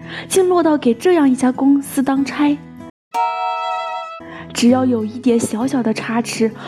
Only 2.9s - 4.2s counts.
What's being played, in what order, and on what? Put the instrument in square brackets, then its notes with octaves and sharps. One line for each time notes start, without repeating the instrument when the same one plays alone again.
[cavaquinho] A#4 [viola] E5 [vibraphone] F#5 A#5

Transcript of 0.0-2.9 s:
竟落到给这样一家公司当差。